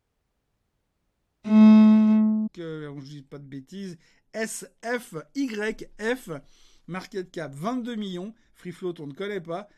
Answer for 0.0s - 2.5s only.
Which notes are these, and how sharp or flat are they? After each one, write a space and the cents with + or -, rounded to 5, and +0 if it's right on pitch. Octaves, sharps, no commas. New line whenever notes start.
A3 -30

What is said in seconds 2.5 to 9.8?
je dis pas de bêtises SFYF market cap 22 millions, free float on ne connaît pas,